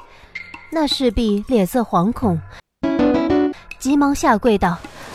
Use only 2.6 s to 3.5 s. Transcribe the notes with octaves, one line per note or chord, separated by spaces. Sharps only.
C#4 E4
B3 D4
C#4 E4
D4 F#4